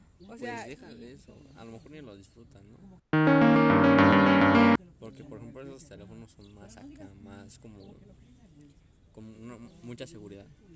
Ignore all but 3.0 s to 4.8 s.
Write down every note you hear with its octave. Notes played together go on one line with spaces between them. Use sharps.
D#3
C#4
A#3
A#3
G2
C#4
G2
G2
C#4
G2
A#3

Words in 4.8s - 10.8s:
Porque por ejemplo esos teléfonos son más acá, más como, como una- mucha seguridad.